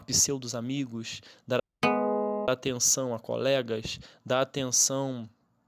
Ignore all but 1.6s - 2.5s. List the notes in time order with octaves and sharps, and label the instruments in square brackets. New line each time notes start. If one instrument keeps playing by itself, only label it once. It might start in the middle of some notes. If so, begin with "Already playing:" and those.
[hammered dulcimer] G#3 [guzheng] B3